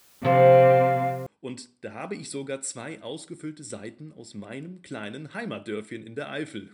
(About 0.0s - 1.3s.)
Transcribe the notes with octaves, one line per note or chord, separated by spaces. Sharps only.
C3 F3 A4 C5 F5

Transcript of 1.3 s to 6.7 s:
Und da habe ich sogar zwei ausgefüllte Seiten aus meinem kleinen Heimatdörfchen in der Eifel